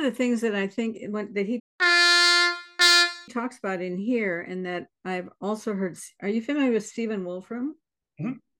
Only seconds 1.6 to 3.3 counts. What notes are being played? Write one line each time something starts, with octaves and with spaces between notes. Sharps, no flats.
F4
F4